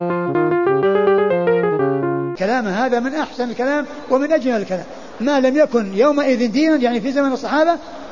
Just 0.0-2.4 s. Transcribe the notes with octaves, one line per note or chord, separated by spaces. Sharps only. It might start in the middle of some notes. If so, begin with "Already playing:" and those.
Already playing: F3
F4
C#3
D#3 F4
F4
C#3 G4
G3 G4
G#4
G4
G#4
F3 C5
A#4
G#4
D#3
C#3 G4
F4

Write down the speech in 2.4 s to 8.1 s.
كلامه هذا من أحسن الكلام ومن أجمل الكلام. ما لم يكن يومئذ دينا يعني في زمن الصحابة